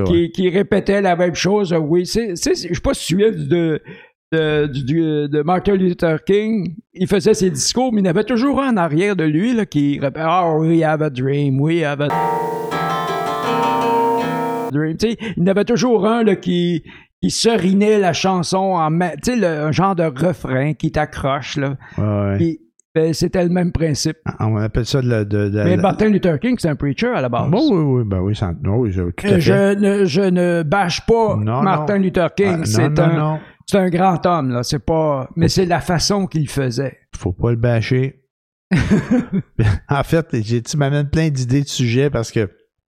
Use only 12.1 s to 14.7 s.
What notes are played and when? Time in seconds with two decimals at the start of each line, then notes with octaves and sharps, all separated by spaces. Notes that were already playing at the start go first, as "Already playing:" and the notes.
Already playing: E2 D3 F3 G4 A#4
12.71 E2 D3 F3 E4 G4
12.89 F4 A4
13.07 E4 G4
13.26 D4 F4
13.43 C3 E3 A#3 C4 E4
13.62 A#3 D4
13.81 A#3
14.17 C3 E3 A#3